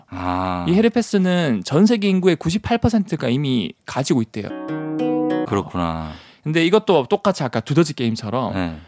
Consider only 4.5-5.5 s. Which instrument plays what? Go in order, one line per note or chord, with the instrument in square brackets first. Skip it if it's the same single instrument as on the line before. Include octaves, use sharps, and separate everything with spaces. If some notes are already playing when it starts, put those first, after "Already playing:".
Already playing: [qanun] F#3 C#4 D#4
D#3
B3
F#3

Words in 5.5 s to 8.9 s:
그렇구나. 근데 이것도 똑같이 아까 두더지 게임처럼 예.